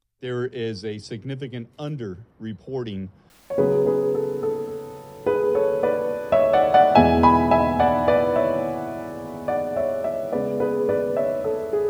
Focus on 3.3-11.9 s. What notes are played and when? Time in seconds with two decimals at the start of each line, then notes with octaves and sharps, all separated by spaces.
3.50 C#5
3.58 C#3 F#3 B3 G#4 B4
3.86 G#4 B4
4.15 A4
4.43 A4
5.26 G#4 B4
5.55 A4 C#5
5.83 B4 D5
6.32 C#5 E5
6.53 D5 F#5
6.74 D5 F#5
6.95 E2 B2 G#3 B3 E5 G#5
7.23 G#5 B5
7.51 E5 G#5
7.80 D5 F#5
8.08 B4 D5
8.36 C#5 E5
9.48 D5 F#5
9.76 C#5 E5
10.04 C#5 E5
10.32 C#3 G#3 B3 B4 D5
10.60 G#4 B4
10.89 B4 D5
11.17 C#5 E5
11.44 A4
11.73 G#4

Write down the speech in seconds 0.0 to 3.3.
There is a significant underreporting